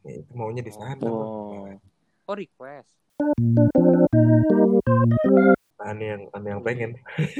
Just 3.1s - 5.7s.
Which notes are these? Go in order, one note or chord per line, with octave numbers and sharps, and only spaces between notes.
D4
A#2
D4
F3 C4 D4
D4
A#2 D#4
G3 A#3
A#2 C5
D#5
G3 C4
F5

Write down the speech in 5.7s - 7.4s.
Aneh yang aneh yang pengen.